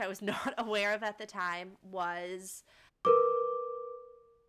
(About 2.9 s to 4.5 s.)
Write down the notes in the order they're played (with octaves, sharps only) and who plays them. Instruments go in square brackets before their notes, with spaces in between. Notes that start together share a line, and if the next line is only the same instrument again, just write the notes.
[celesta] A#4 B4 D6